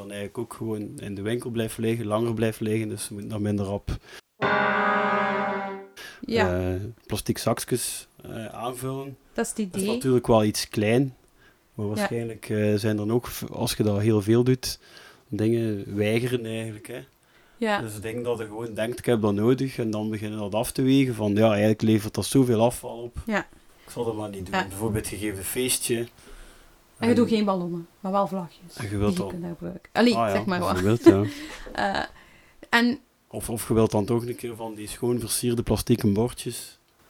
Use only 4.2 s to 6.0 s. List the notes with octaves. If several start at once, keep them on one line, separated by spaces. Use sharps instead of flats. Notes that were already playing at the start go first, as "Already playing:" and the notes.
F#1 G3 G#3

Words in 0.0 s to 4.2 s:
dan eigenlijk ook gewoon in de winkel blijft liggen, langer blijft liggen. Dus je moet dan minder op